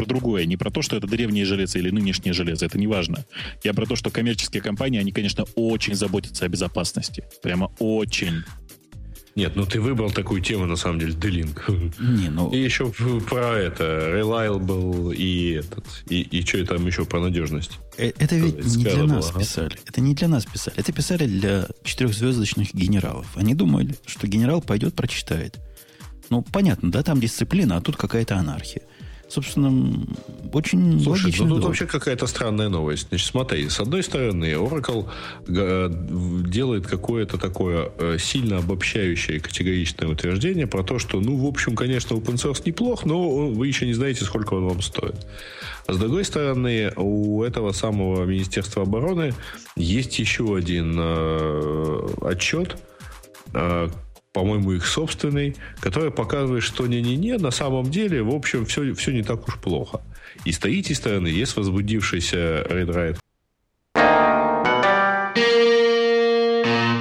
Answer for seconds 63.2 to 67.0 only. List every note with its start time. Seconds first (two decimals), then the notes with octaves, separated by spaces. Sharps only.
63.96 D2 D#3 A#3 D#4
64.65 B2 F#5
64.83 G3 D5
65.36 A#3
66.65 A#2